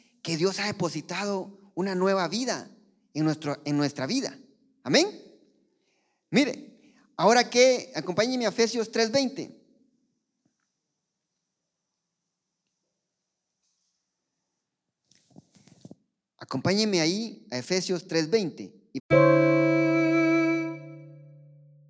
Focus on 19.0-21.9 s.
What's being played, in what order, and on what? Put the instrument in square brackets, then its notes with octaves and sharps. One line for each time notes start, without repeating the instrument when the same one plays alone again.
[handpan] D3 C5 C#5 [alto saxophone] E4